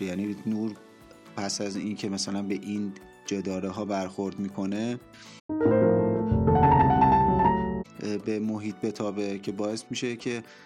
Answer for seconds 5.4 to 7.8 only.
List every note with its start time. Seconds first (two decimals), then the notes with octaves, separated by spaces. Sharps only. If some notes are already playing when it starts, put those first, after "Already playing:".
5.49 D#4
5.60 A#4
5.65 A2
5.71 C5
5.82 F3 A#4
5.98 A3
6.15 A3
6.31 F1
6.47 D#2 A4
6.55 F#5
6.62 C#3 A5
6.71 A#5
6.79 C2 A5
6.90 F#5
6.95 C2
7.01 A5
7.12 C3 A5
7.28 F#3
7.39 A5
7.44 A3 A#5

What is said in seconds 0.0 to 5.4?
یعنی نور پس از اینکه مثلا به این جداره ها برخورد می‌کنه